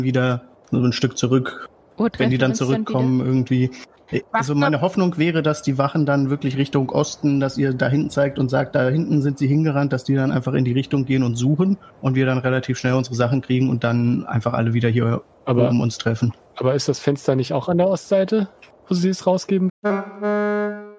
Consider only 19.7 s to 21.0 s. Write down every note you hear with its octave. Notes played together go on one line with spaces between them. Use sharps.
G#3
G3
G#3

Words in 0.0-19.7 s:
wieder so ein Stück zurück, Wo wenn die dann zurückkommen irgendwie. Also meine Hoffnung wäre, dass die Wachen dann wirklich Richtung Osten, dass ihr da hinten zeigt und sagt, da hinten sind sie hingerannt, dass die dann einfach in die Richtung gehen und suchen und wir dann relativ schnell unsere Sachen kriegen und dann einfach alle wieder hier Aber, oben uns treffen. aber ist das Fenster nicht auch an der Ostseite, wo sie es rausgeben